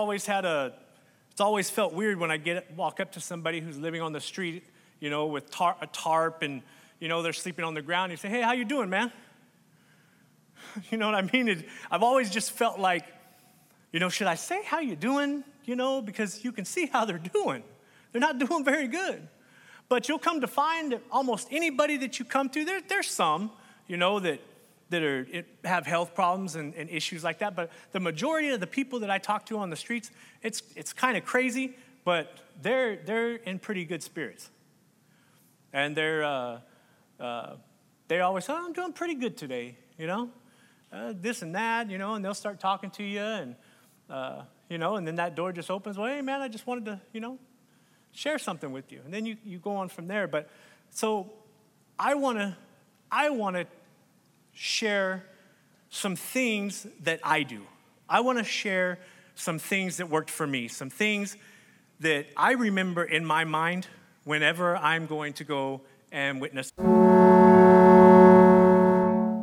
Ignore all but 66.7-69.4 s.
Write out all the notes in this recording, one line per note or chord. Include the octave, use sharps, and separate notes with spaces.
F#3 A3